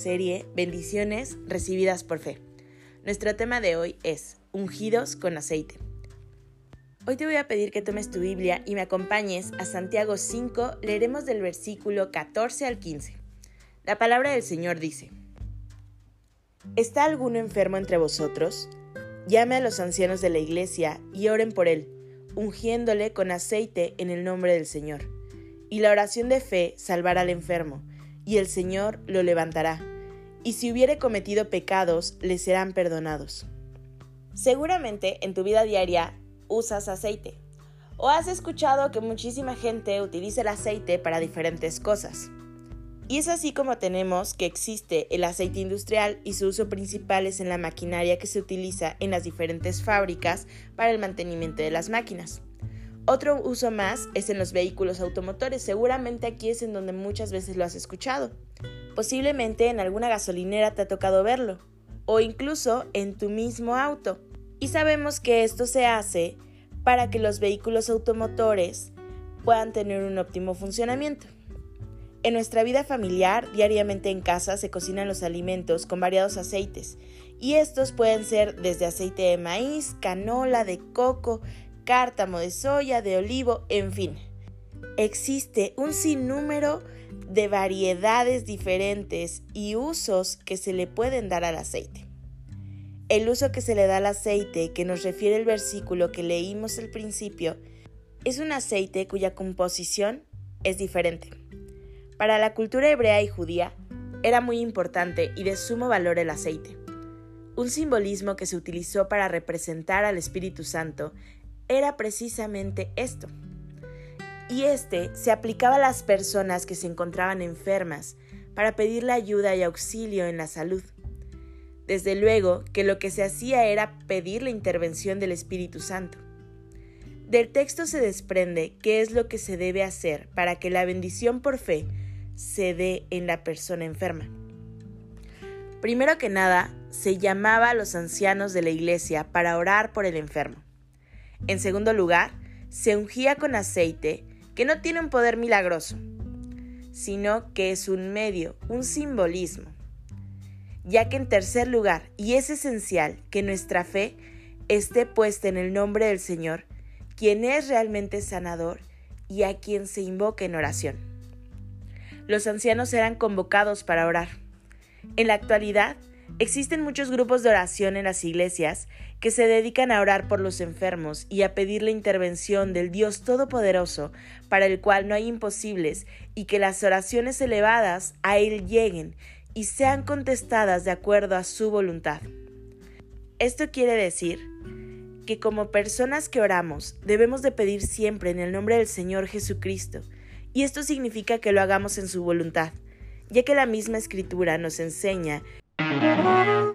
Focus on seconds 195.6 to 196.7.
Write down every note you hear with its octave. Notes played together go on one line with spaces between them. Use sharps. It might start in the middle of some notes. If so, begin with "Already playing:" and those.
D#3
C#3
A#2 D#4
F#2
D#4
G#2 F#4
A#2
G#4